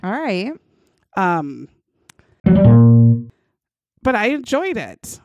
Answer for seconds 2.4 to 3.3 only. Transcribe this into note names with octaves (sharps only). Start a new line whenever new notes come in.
F#3
G3
A#2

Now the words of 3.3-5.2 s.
but I enjoyed it.